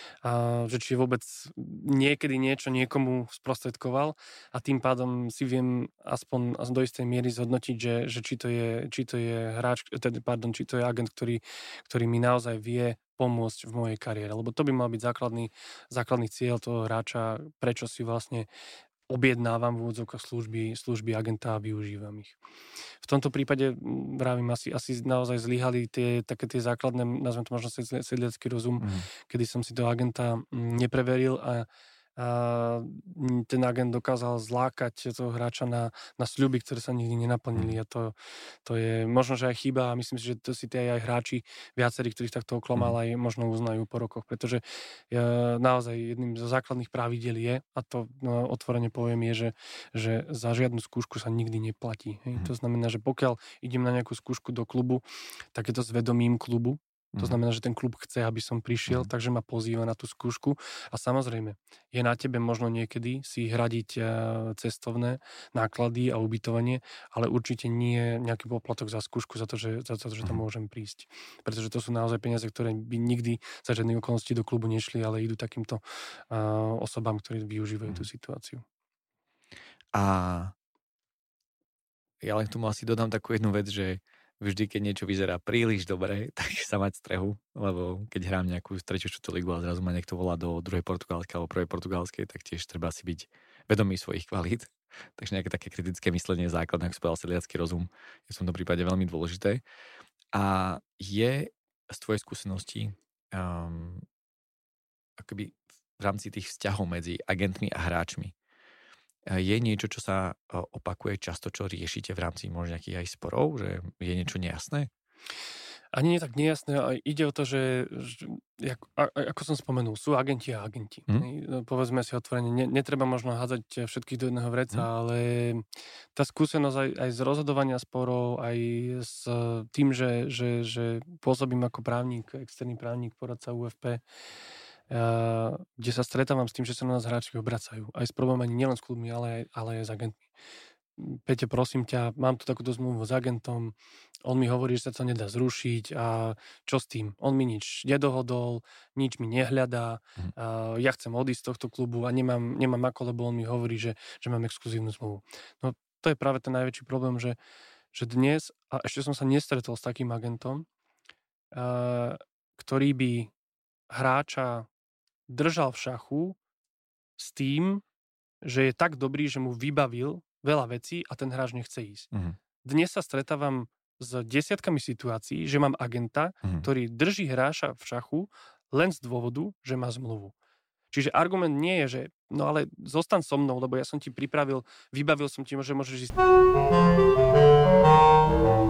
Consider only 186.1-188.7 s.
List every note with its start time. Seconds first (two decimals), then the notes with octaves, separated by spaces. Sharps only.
186.18 F#4
186.53 C#3
186.71 F3
186.97 G4
187.16 C3
187.33 D3
187.65 F#3
187.83 D#3
188.27 C2
188.43 A2